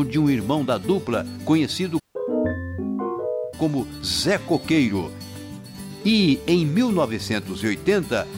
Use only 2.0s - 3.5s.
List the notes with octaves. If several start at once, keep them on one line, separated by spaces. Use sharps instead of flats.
G#4 B4 C5
B3 D#4 A4 A#4 D#5
F2 C5 A6
G#3 C4 F#4
F4 F#4 A#4 F#5 C6
A4 B4 D#5